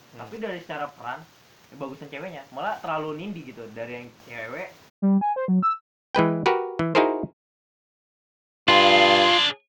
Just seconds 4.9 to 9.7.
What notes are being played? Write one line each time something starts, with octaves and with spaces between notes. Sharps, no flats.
G3
G#5
C5
F#3
E6
E3 G#3 B4 G5
F#4 G4 A#4 B4
E3
D#4 E4 F#4 G#4 A#4 C5
G2 D4 F4 G#4 C6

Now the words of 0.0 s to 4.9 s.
Hmm. Tapi dari secara peran ya bagusan ceweknya malah terlalu nindi gitu dari yang cewek